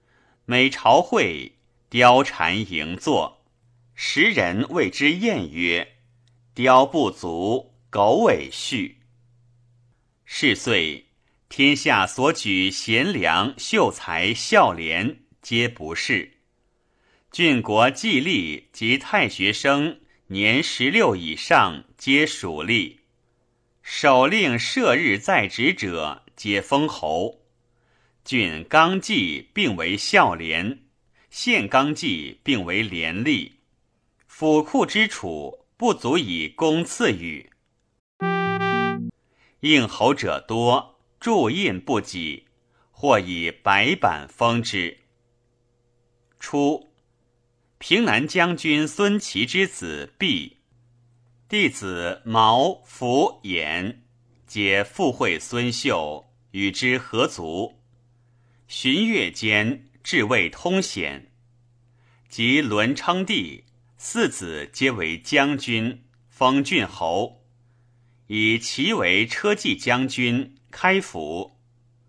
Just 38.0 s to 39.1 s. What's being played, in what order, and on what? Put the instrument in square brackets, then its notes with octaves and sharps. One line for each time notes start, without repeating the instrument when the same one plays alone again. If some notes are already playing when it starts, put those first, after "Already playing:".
[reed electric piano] F3 [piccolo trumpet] G4
[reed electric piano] A2
[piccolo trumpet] G4
[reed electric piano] A#3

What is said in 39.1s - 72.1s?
应侯者多，铸印不给。或以白板封之。初，平南将军孙琦之子毕，弟子毛、福、衍，皆附会孙秀，与之合族。旬月间，至未通显。及伦称帝，四子皆为将军，封郡侯，以其为车骑将军，开府。